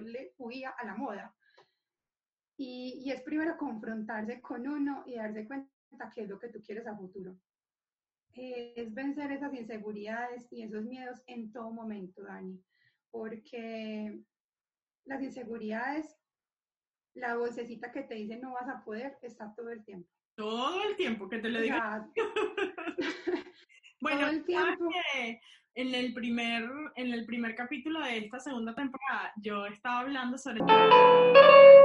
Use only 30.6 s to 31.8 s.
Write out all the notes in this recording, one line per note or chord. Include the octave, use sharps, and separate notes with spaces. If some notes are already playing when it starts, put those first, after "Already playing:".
Already playing: D2 C#3 F3
A4
B4
C#5
D5
C#5